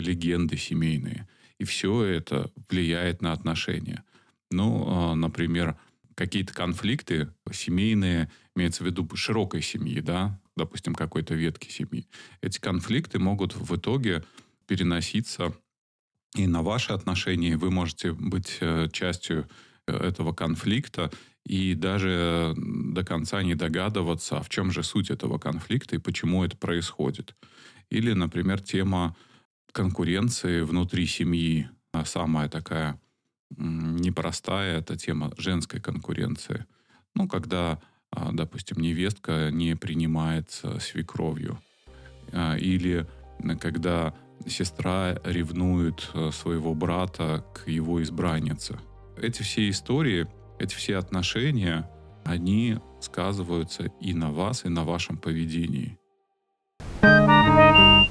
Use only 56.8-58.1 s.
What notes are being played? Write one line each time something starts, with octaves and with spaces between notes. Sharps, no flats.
D3 G#3 D#5 G6
D4 A#5
G#2 D3 D#4
D#5
F#1 G3 F7